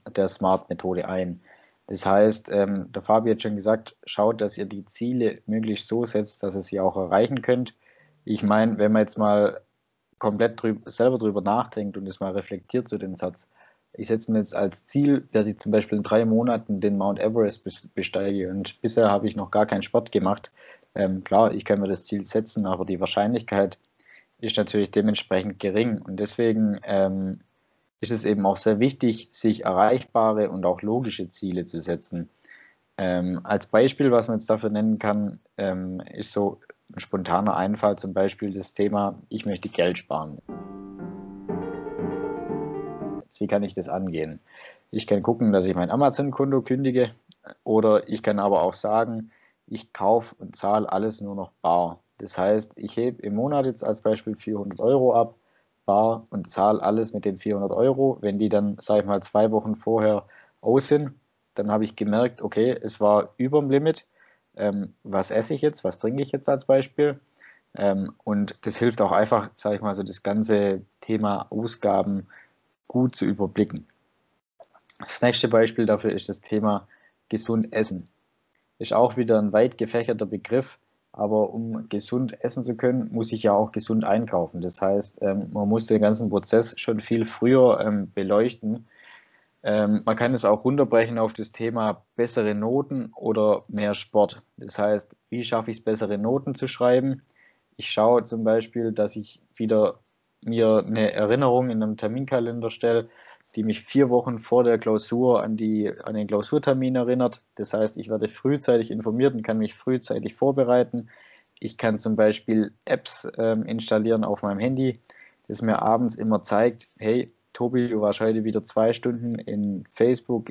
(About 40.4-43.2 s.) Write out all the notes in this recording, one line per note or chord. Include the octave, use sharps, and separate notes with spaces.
G2 F3 G4
G2 F3
F2 D3 G3 A4
A#4
A#4
A4
F2 D3 G3 A4
A#4
A4
F4
D#2 D3 G3 A4
A4
G4
F4
D3 G3 D#4